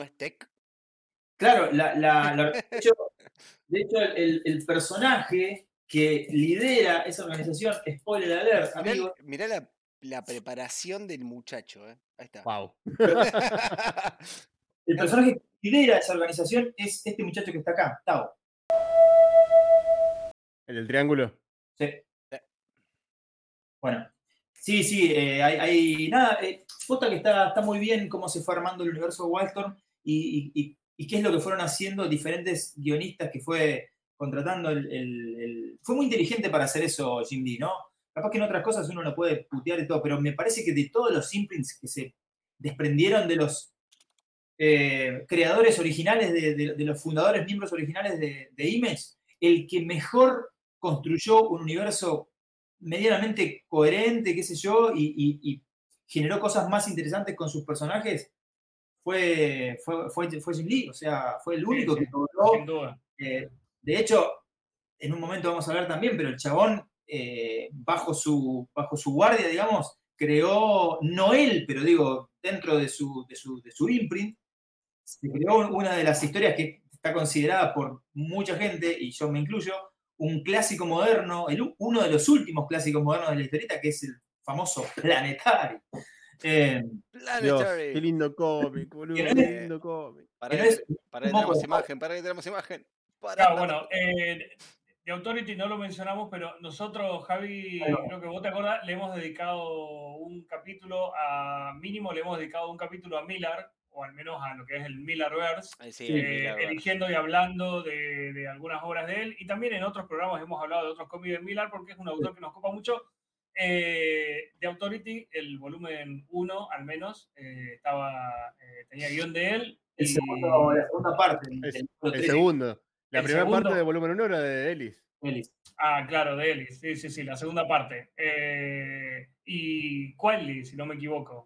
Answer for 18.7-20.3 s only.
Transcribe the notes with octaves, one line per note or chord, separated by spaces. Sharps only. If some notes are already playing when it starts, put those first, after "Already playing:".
Already playing: E5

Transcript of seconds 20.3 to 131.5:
¿El del triángulo? Sí. Bueno, sí, sí, eh, hay, hay- nada, eh, posta que está, está muy bien cómo se fue armando el universo de Wildstorm y, y- y- y qué es lo que fueron haciendo diferentes guionistas que fue contratando el, el- el- Fue muy inteligente para hacer eso, Jim Lee, ¿no? Capaz que en otras cosas uno lo puede putear y todo, pero me parece que de todos los imprints que se desprendieron de los eh, creadores originales, de, de- de los fundadores, miembros originales de, de Image, el que mejor construyó un universo medianamente coherente, qué sé yo, y, y- y generó cosas más interesantes con sus personajes, fue, fue, fue, fue Jim Lee, o sea, fue el único sí, que logró Sin duda. eh, de hecho, en un momento vamos a hablar también, pero el chabón, eh, bajo, su, bajo su guardia, digamos, creó, no él, pero digo, dentro de su, de su, de su imprint, se creó una de las historias que está considerada por mucha gente, y yo me incluyo, un clásico moderno, el uno de los últimos clásicos modernos de la historieta, que es el famoso Planetary. Eh, Dios, Planetary. qué lindo cómic, boludo, qué lindo cómic. Para es para tenemos imagen, para que tenemos imagen. Para- Claro, bueno, eh, de Authority no lo mencionamos, pero nosotros, Javi, Ahí creo que vos te acordás, le hemos dedicado un capítulo a, mínimo le hemos dedicado un capítulo a Miller, o al menos a lo que es el Millerverse, Ahí sí, el eh, Millerverse. eligiendo y hablando de, de algunas obras de él. Y también en otros programas hemos hablado de otros cómics de Miller porque es un autor que nos copa mucho. Eh, de Authority, el volumen 1 al menos, eh, estaba, eh, tenía guion de él. El y- segundo, la segunda parte. Es- del El tres, segundo. La El primera segundo. parte del volumen 1 era de Ellis. Ellis. Ah, claro, de Ellis, sí, sí, sí, la segunda parte. Eh, y Quietly, si no me equivoco.